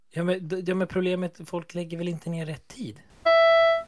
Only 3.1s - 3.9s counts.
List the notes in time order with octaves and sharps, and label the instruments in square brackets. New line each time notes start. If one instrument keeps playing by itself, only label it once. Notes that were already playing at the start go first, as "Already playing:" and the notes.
[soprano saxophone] E5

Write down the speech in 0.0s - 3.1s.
Ja men, ja men problemet, folk lägger väl inte ner rätt tid?